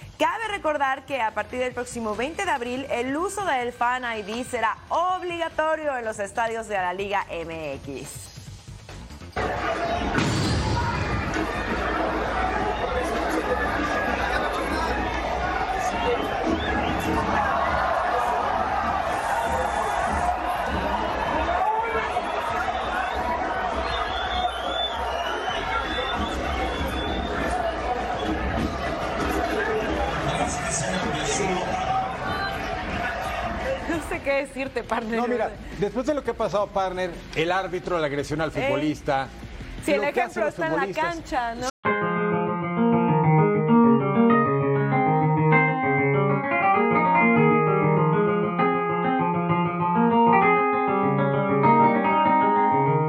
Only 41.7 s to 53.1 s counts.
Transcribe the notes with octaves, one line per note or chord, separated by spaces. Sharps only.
G#3 C5
F3
G#3
F3
F3
F3
A#3
F3
D#3
D#3
G#3
D#3
A#3
C#3
G3
A#3
C#3 D#5
C#3
C#3
G#3
C4
D#3
D#3
D#3
C4 C5
C4
C#3
C#3
G3
C#4
C#4
F4
G3 G4
A#3 G#4
F3 D#4
C#4
F4
A#3
D#3 G#4
D#3
G3
D#3
F3
G#3
F3
F3
C4 G#4
F3
F3
C4
F3
F3
F3
F3
F3
A#3
A#3
F3
G4
C4 G#4
C4
C4
G3
C#3
C#4
G3
C#3
A#3 D#4
G3 D#4
C#4
D#4
G3
C4 D#4
G#3
C4
C#3
D#3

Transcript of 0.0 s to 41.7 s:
Cabe recordar que a partir del próximo 20 de abril el uso del Fan ID será obligatorio en los estadios de la Liga MX. Qué decirte, partner. No, mira, después de lo que ha pasado, partner, el árbitro, la agresión al futbolista. Si el ejemplo está en la cancha, ¿no?